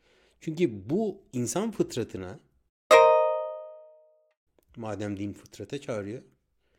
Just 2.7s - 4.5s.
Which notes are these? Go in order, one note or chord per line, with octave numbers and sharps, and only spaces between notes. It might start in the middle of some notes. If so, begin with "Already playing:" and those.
A#4 C5 D#5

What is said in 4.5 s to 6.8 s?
madem din fıtrata çağırıyor,